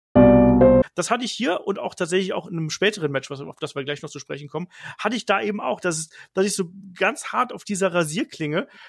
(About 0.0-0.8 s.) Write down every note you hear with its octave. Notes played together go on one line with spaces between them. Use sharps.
C2 B2 D5
C5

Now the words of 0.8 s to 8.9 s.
Das hatte ich hier und auch tatsächlich auch in einem späteren Match, was, auf das wir gleich noch zu sprechen kommen, hatte ich da eben auch, dass, dass ich so ganz hart auf dieser Rasierklinge,